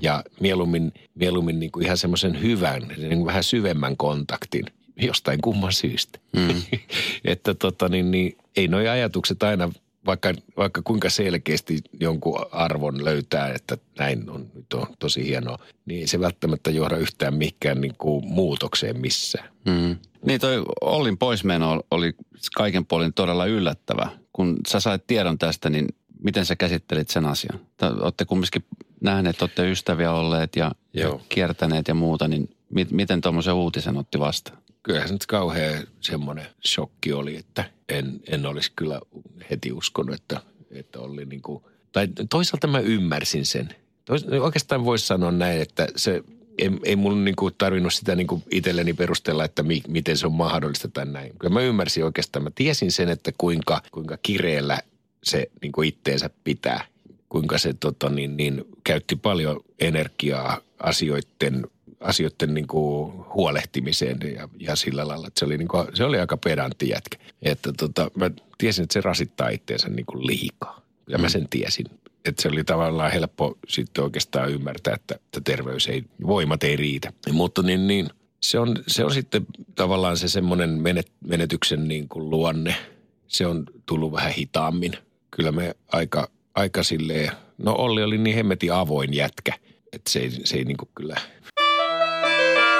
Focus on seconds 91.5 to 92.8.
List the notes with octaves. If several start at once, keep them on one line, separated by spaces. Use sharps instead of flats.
E4 D5
E5
E3
E5
E4 D5
C5
A#3 D5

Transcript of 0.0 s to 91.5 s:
Ja mieluummin, mieluummin niin kuin ihan semmoisen hyvän, niin kuin vähän syvemmän kontaktin jostain kumman syystä. Mm. että tota, niin, niin, ei nuo ajatukset aina vaikka, vaikka kuinka selkeästi jonkun arvon löytää, että näin on, nyt on tosi hienoa, niin ei se välttämättä johda yhtään mikään niin kuin muutokseen missään. Mm. Niin toi Ollin poismeno oli kaiken puolin todella yllättävä. Kun sä sait tiedon tästä, niin miten sä käsittelit sen asian? Olette kumminkin nähneet, olette ystäviä olleet ja, ja kiertäneet ja muuta, niin mi- miten tuommoisen uutisen otti vastaan? kyllähän se nyt kauhean semmoinen shokki oli, että en, en olisi kyllä heti uskonut, että, että oli niin kuin, tai toisaalta mä ymmärsin sen. Tois, oikeastaan voisi sanoa näin, että se ei, ei mun niin kuin tarvinnut sitä niin kuin itselleni perustella, että mi, miten se on mahdollista tai näin. Kyllä mä ymmärsin oikeastaan, mä tiesin sen, että kuinka, kuinka kireellä se niin kuin itteensä pitää. Kuinka se tota, niin, niin, käytti paljon energiaa asioiden asioiden niin kuin huolehtimiseen ja, ja sillä lailla, että se oli, niin kuin, se oli aika pedantti jätkä. Että tota, mä tiesin, että se rasittaa itseensä niin kuin liikaa. Ja mä mm. sen tiesin. Että se oli tavallaan helppo sitten oikeastaan ymmärtää, että, että terveys ei, voimat ei riitä. Mutta niin, niin se, on, se on sitten tavallaan se semmoinen menet, menetyksen niin kuin luonne. Se on tullut vähän hitaammin. Kyllä me aika, aika silleen, no Olli oli niin hemmetin avoin jätkä– että se ei, se ei niin kyllä